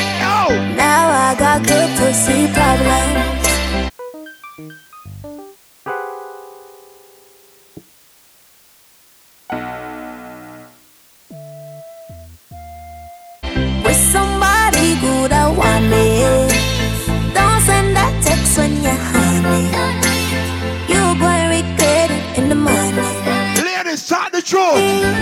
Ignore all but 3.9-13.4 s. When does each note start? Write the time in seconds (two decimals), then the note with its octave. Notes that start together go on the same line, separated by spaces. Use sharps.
3.99 B4
4.14 D#4
4.26 G6
4.44 D6
4.58 D#3
4.70 G6
4.93 D#6
5.06 G1
5.24 D4
5.38 G4
5.86 G4 G#4 B4 C5 F#5
9.50 B1 F#5
11.30 D3 E5
12.09 E2
12.51 D#2 F5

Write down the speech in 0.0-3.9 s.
Yo. Now I got good pussy problem.